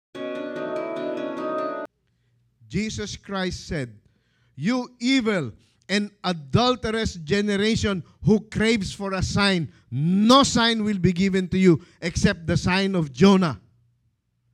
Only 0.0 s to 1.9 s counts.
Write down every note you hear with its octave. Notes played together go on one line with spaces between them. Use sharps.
B2 C#4
D4
F#3 A3 D#4
E4
B2 D4
C#4
F#3 A3 D#4
D4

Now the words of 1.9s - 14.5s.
Jesus Christ said, You evil and adulterous generation who craves for a sign. No sign will be given to you except the sign of Jonah.